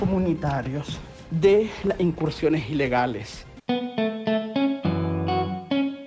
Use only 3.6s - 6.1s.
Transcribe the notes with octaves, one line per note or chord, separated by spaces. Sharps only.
B3
A3
A3
C#4
F#2 E3
F#4
C#4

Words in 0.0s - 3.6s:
comunitarios de las incursiones ilegales.